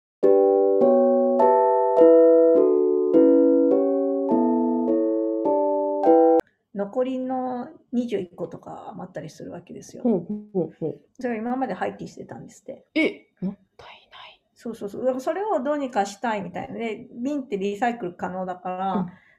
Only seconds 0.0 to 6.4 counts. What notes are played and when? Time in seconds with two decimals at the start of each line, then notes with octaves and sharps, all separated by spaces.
0.23 D4 G4 B4 D5 G5
0.81 B3 F#4 C#5 G5
1.39 G4 B4 E5 A5
1.97 E4 B4 E5
2.55 D4 F#4 A4
3.14 C#4 E4 B4
3.71 C#4 G4 C#5 F#5
4.29 B3 E4 A4 E5 A5
4.88 E4 A4 C#5
5.45 D4 G4 D5 A5
6.03 E4 B4 E5 G5